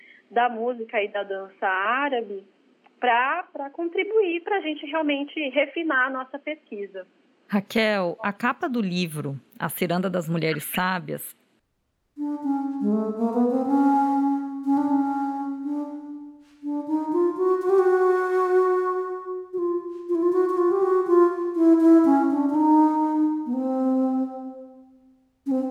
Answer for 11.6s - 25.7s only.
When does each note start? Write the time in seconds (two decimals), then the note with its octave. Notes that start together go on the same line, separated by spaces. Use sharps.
12.18 D4
12.44 C#4
12.81 G#3
12.92 A3
13.18 A#3
13.34 B3
13.50 C4
13.67 C#4
14.65 C#4
14.77 D4
14.89 C#4
15.64 D4
16.63 D4
16.88 D#4
17.13 F4
17.37 F#4
17.62 F#4
17.70 G4
17.79 F#4
19.53 F#4
19.58 F4
20.09 F4
20.15 E4
20.22 F4
20.33 F#4
20.50 F#4
20.58 F4
20.71 G4
20.82 F#4
21.07 F4
21.56 E4
21.81 E4
22.05 C#4
22.31 D4
22.49 D4
22.55 D#4
23.46 B3
23.53 C4
25.46 C#4
25.51 C4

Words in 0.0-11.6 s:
da música e da dança árabe, para contribuir para a gente realmente refinar a nossa pesquisa. Raquel, a capa do livro A Ciranda das Mulheres Sábias